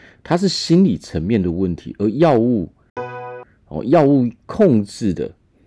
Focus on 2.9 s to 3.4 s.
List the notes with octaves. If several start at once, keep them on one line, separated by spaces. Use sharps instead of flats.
B2 B4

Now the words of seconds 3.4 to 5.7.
哦，药物控制的，